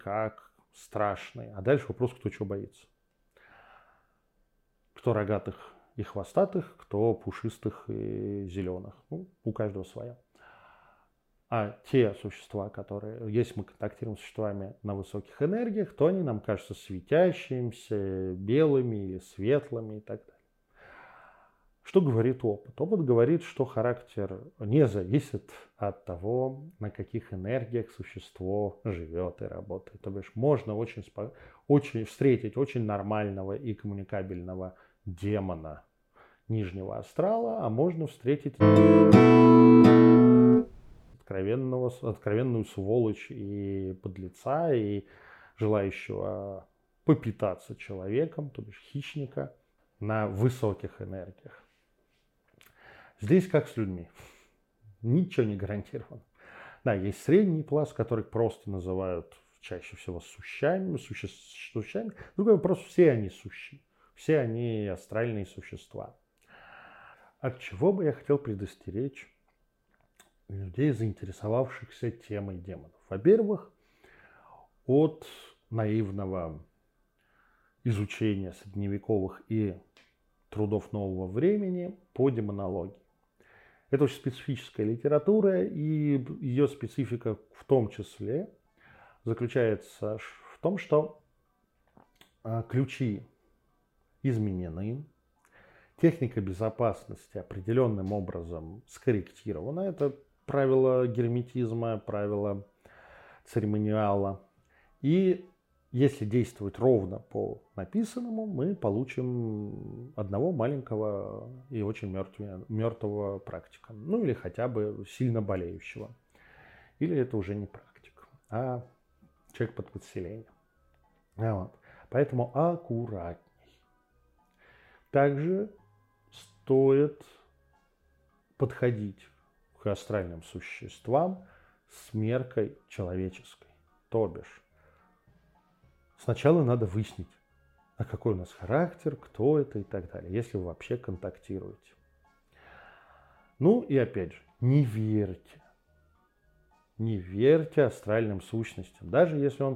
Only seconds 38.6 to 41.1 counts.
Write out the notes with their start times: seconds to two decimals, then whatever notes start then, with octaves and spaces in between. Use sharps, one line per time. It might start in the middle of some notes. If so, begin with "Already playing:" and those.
Already playing: G#2 E3 A3
38.76 E4
39.12 B2 A3 E4
39.84 B2 A3